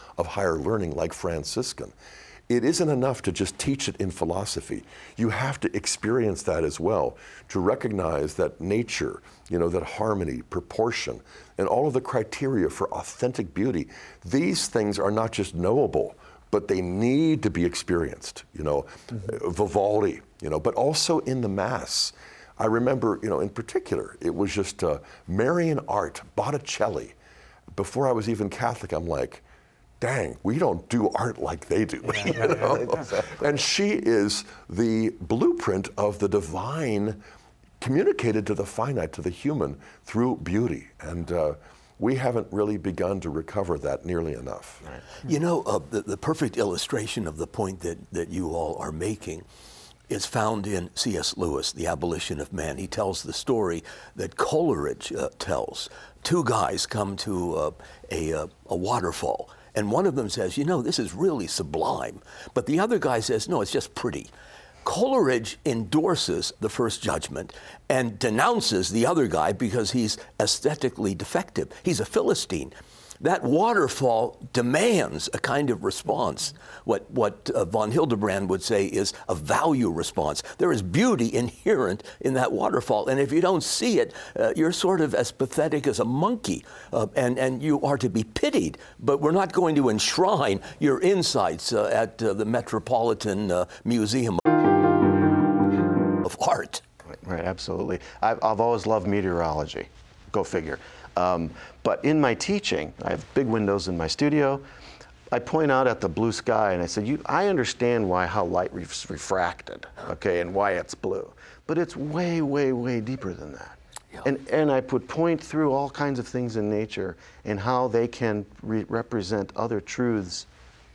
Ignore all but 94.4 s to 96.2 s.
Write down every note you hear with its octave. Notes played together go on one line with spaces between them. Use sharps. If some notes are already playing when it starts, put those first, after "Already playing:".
D#3 F4
G2 G4
D#3 F4
G2
D#3
G2
G2
F3
G2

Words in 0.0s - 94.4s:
of higher learning like Franciscan. It isn't enough to just teach it in philosophy. You have to experience that as well to recognize that nature, you know, that harmony, proportion, and all of the criteria for authentic beauty, these things are not just knowable, but they need to be experienced, you know, mm-hmm. Vivaldi, you know, but also in the Mass. I remember, you know, in particular, it was just uh, Marian art, Botticelli. Before I was even Catholic, I'm like, dang, we don't do art like they do. you know? and she is the blueprint of the divine communicated to the finite, to the human, through beauty. And uh, we haven't really begun to recover that nearly enough. You know, uh, the, the perfect illustration of the point that, that you all are making is found in C.S. Lewis, The Abolition of Man. He tells the story that Coleridge uh, tells. Two guys come to uh, a, uh, a waterfall, and one of them says, You know, this is really sublime. But the other guy says, No, it's just pretty. Coleridge endorses the first judgment and denounces the other guy because he's aesthetically defective. He's a Philistine. That waterfall demands a kind of response. What, what uh, von Hildebrand would say is a value response. There is beauty inherent in that waterfall. And if you don't see it, uh, you're sort of as pathetic as a monkey. Uh, and, and you are to be pitied. But we're not going to enshrine your insights uh, at uh, the Metropolitan uh, Museum